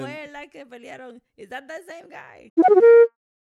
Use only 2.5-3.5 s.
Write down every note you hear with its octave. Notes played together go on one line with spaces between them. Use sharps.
E4
F#5
G#4
F#4
A#4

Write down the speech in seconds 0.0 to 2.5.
recuerdas que pelearon? Is that the same guy?